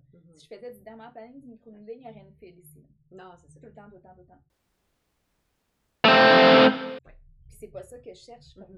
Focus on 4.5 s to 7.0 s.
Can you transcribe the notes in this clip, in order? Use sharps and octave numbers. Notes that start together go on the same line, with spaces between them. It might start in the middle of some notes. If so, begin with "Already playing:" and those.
A3 C4